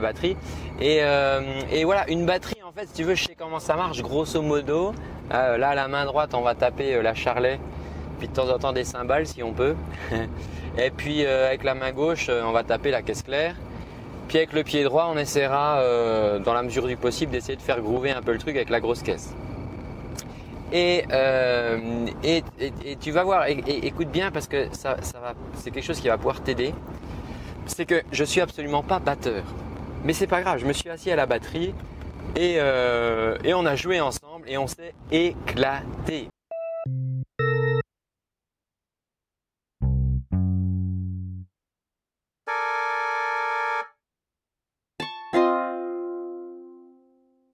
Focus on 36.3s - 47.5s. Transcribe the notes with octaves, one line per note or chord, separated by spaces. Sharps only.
E5
C3
C3 A4 A#4 E6 A#6
C2
F#2
A4 A#4 D5 G#5
A5 C#6
C4 F4 D#5 C6